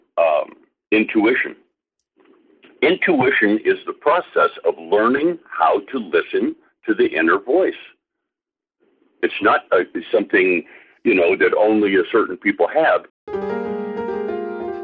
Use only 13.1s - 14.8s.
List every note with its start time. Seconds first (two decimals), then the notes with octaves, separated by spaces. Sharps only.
13.28 G#4
13.33 G3 G4
13.42 G#4
13.49 A#3 A#4
13.65 G#3 G#4
13.96 A#3 A#4
14.08 G4
14.13 G#3 G#4
14.28 F4
14.60 F4
14.68 G4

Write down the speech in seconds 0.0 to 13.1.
um, intuition. Intuition is the process of learning how to listen to the inner voice. It's not a, something you know that only a certain people have.